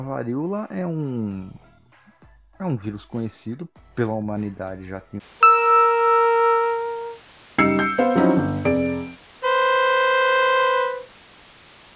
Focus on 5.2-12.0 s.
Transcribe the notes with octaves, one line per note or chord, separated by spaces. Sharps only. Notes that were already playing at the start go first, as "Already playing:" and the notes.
A#4 E6
F#1 G3 D#4 E6 C7 C#7
G6
B3 C5 F5
F3 F#3 C4 C#4 D#4 E4
G1
F1 G#4 D5 D7
B4 C5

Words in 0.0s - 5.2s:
varíola é um. É um vírus conhecido pela humanidade já tem